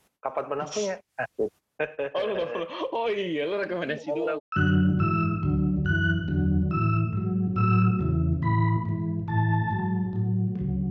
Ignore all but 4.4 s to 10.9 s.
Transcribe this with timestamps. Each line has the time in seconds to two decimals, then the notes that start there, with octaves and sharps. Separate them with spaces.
4.52 E6
4.56 F#2 D3 F#3 F#6
4.99 G#2 E3 E6
5.43 D2 D3 F#3
5.85 F#2 E3 F#6
6.28 E2 D3 F#3
6.71 A2 E3 E6
7.13 G#2 F#3
7.56 A2 F#3 E6
7.99 E2 C#3 E3
8.42 A2 E3 B5
8.85 G#2 E3
9.28 A2 E3 A5
9.71 G#2 F#3
10.13 A2 F#3
10.56 D2 C#3 F#3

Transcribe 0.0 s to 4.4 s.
Kapan pernah punya? Oh, lu oh iya, lo rekomendasi doang.